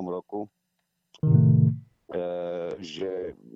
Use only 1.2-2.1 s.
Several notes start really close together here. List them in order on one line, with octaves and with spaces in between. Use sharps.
D#3 C3 A2 A3